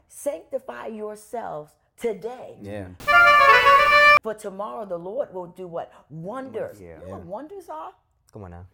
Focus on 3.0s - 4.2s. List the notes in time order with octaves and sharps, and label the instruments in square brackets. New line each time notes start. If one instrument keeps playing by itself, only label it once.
[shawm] D5
F5
D5
C#5
A4
B4
C#5
D5
D5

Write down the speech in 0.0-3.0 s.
Sanctify yourselves today. Yeah.